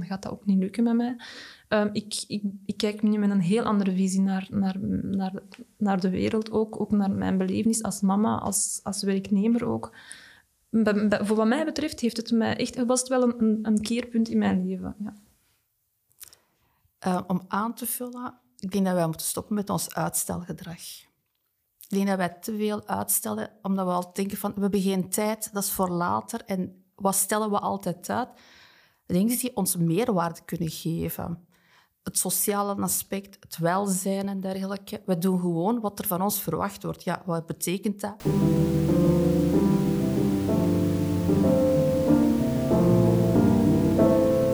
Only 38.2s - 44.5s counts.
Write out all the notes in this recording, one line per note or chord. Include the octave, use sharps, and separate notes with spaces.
E2 G3
E3
E2
E3
D3 F3
E2
D3
D3
E3 G3
E2
E3
C3
D3 G3
G2
D3 F3 A3
G2
D3
D3
F2
D3 G3
D3 A3 C4
D3
E2
D3
E3 A#3 D4
D2
C3
C3
C2 F3 A3
A#2
C2
C2
G2 G3 A#3
G2
E3
E3
E3 A3 C4
E3
C3